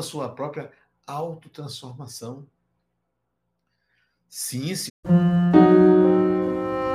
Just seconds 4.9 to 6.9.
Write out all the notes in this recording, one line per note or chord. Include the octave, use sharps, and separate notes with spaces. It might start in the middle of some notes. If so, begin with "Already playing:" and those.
F3
F#3 D#4 F#4
C4
C4